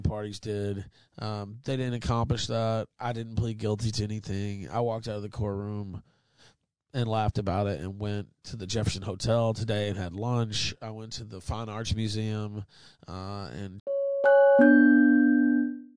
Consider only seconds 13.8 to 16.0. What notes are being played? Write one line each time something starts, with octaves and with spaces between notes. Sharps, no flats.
C#5
C#5 G#5 F#6
B3 D4 G6